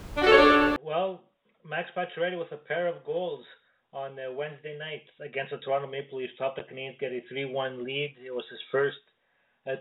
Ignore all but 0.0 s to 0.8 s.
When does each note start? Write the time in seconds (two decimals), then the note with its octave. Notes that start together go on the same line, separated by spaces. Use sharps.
0.17 D4
0.22 F#4
0.27 A4
0.32 C#5
0.37 D4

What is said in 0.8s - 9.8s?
well, Max Pacioretty with a pair of goals on uh, Wednesday night against the Toronto Maple Leafs, helped the Canadiens get a 3-1 lead. It was his first uh,